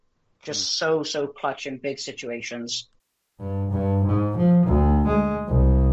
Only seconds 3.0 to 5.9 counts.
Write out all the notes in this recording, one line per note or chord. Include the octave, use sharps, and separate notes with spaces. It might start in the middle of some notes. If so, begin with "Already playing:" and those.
G2
G2
G#2
F3
D2
G#3
C2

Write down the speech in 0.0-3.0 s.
Just so, so clutch in big situations.